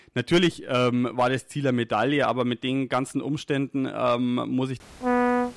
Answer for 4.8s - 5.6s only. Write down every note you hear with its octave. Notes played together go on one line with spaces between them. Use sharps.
B3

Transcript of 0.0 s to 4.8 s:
Natürlich ähm, war das Ziel eine Medaille, aber mit den ganzen Umständen ähm, muss ich